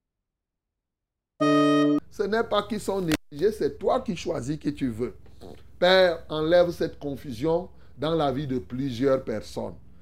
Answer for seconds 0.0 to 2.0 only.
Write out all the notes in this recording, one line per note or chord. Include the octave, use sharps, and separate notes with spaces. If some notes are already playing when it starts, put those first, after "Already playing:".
D3 D#5